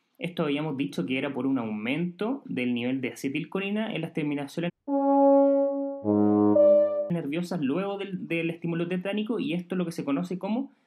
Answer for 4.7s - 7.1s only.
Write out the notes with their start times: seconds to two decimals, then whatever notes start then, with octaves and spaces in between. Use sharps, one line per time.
4.89 C#4
6.05 G#2
6.56 D5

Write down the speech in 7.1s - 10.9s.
nerviosas luego del, estímulo tetánico y esto es lo que se conoce como